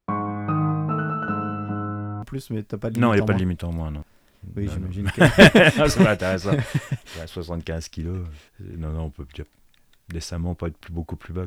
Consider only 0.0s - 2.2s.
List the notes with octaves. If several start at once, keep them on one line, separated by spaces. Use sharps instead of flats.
G#2 C#6
D#3 D#6
A3 E6
F#6
E6
F#6
G#2 E6
G#2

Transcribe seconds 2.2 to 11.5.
plus, mais t'as pas de limite non, il n'y a pas de moins? limite en moins, non. Oui, j'imagine. que- Ah, c'est pas intéressant. Ouais, 75 kilos. Non, non, on peut décemment pas être plus, beaucoup plus bas.